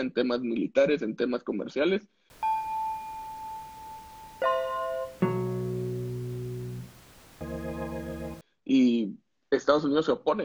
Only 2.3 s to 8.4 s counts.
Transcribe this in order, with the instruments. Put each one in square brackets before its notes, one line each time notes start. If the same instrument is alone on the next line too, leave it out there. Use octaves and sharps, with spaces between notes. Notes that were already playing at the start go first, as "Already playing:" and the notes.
[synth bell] A5
C5 E5 C6
[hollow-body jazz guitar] B1 F#3
[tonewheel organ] D2 E3 A#3 C5 D#5 G#5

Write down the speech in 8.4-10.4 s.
Y Estados Unidos se opone.